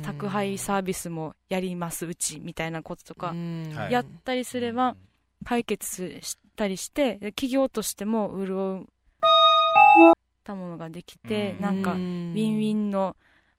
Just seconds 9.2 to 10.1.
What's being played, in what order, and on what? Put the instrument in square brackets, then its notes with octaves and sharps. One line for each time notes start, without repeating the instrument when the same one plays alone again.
[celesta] E5 [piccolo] D#6
[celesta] G5 G#5 [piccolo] E7
[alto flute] E4